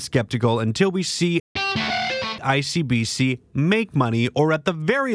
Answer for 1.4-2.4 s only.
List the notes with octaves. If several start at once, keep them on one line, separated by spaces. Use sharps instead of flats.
G4
A3 F#4
F5 F#5
C5
A3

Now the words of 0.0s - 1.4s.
skeptical until we see